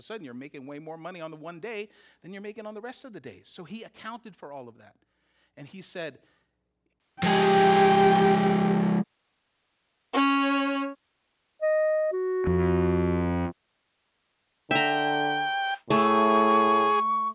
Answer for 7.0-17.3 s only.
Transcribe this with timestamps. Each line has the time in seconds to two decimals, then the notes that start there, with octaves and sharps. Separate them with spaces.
7.23 F3 G#3 G4 G#4 G5
10.13 C#4 C#5
11.62 D#5
12.13 F#4
12.47 F2
14.71 D3 E5 G5 A#5
15.90 A2 A3 G#4 C#6